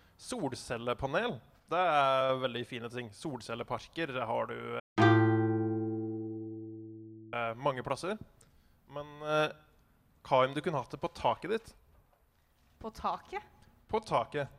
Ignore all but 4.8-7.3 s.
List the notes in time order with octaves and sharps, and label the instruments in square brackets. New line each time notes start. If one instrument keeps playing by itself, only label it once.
[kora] A2 F4 G4